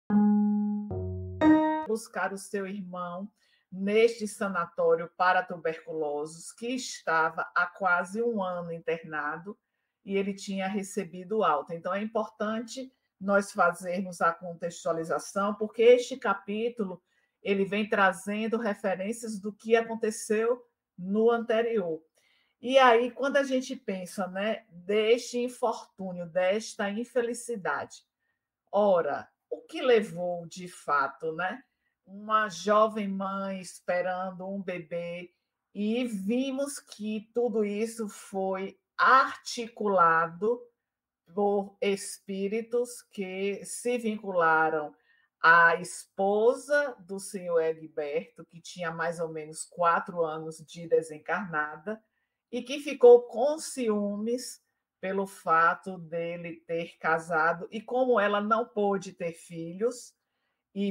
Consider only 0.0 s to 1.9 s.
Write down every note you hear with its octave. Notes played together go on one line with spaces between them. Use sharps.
G#3
F#2
D#4 A#5